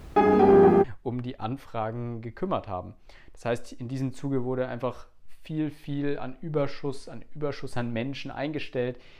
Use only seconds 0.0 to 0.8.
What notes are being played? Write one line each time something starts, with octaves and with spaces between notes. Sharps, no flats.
G2 G#4 G#5
A#3
G4 G5
F3
G4 G5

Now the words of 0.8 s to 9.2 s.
um die Anfragen gekümmert haben. Das heißt, in diesem Zuge wurde einfach viel, viel an Überschuss, an Überschuss an Menschen eingestellt,